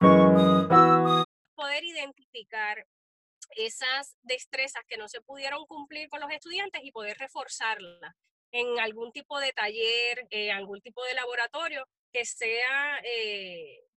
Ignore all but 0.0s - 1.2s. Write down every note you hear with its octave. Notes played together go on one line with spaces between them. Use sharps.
F#2 E3 G#3 C#6
D#6
E3 B3 F#4 E6
D#6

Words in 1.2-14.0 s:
poder identificar esas destrezas que no se pudieron cumplir con los estudiantes y poder reforzarlas en algún tipo de taller, en algún tipo de laboratorio que sea eh,